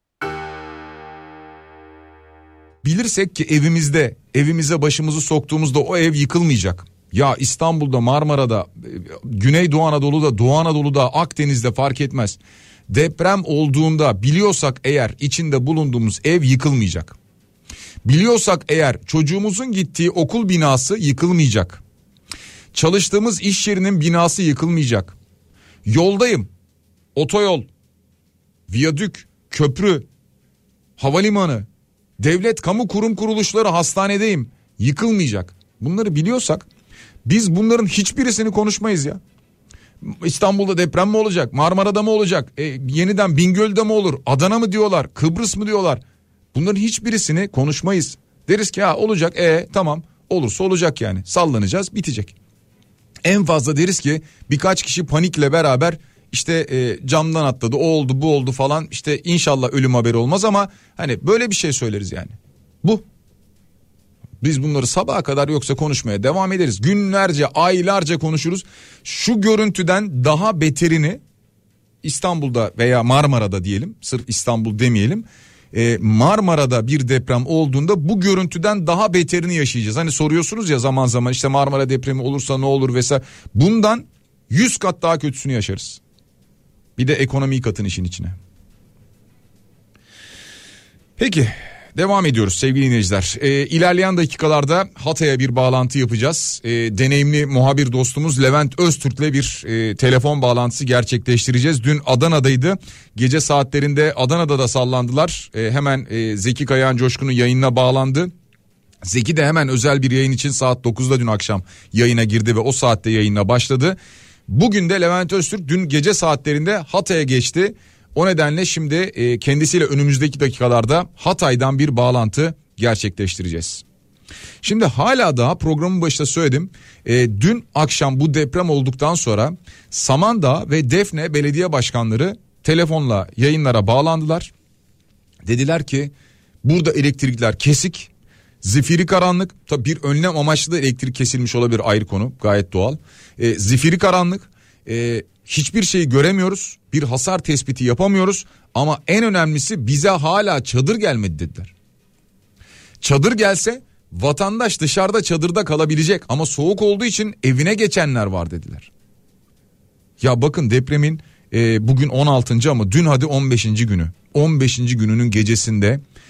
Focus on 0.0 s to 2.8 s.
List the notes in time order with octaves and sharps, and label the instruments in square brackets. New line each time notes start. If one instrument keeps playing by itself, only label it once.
[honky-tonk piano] D#2 G4 E6 F#6 C#7